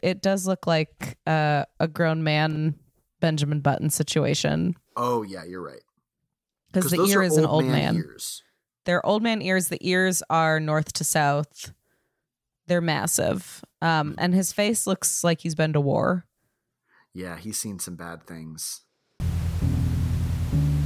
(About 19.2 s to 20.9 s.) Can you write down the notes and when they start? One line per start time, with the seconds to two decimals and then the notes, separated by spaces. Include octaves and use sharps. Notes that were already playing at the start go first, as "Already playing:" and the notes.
Already playing: F#1 E2 B2
19.61 F#1 E2 B2 C#4
20.52 D2 D3 C#4